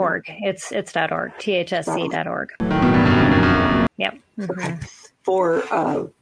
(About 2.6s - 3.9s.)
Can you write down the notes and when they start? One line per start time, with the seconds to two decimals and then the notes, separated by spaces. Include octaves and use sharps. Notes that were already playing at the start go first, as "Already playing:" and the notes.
Already playing: A2 E3 F#3 A3
2.71 D#3
2.82 B2
2.94 G2
3.06 F#2
3.18 F2 C#3 F#3 A#3 D4
3.31 F#2
3.43 F#2
3.55 F#2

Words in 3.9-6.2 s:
Yep. Okay. For uh,